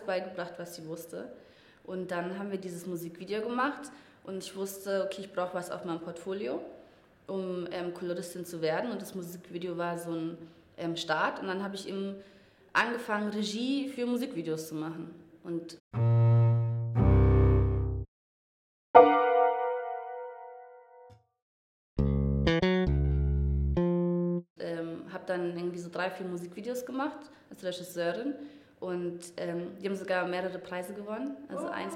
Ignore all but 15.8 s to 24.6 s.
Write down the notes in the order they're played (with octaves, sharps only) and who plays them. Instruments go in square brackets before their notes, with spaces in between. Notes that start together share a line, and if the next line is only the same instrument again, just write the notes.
[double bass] A#2
C2 G2
[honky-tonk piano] A#4 B4 F5 F#5 D6
[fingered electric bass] C#2
E3
F#3
C#2
F3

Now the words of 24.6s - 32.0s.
ähm, habe dann irgendwie so drei, vier Musikvideos gemacht als Regisseurin. Und ähm, die haben sogar mehrere Preise gewonnen, also oh. eins